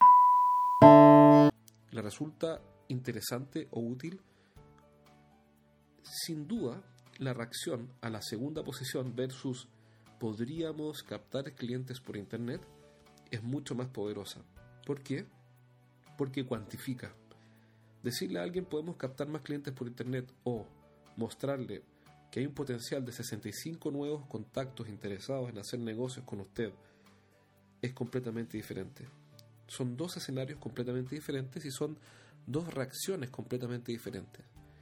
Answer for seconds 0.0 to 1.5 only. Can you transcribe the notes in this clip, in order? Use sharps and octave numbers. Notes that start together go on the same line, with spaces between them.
B5
D3 E5 A5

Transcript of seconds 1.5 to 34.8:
¿Le resulta interesante o útil? Sin duda, la reacción a la segunda posición versus podríamos captar clientes por Internet es mucho más poderosa. ¿Por qué? Porque cuantifica. Decirle a alguien podemos captar más clientes por Internet o mostrarle que hay un potencial de 65 nuevos contactos interesados en hacer negocios con usted es completamente diferente. Son dos escenarios completamente diferentes y son dos reacciones completamente diferentes.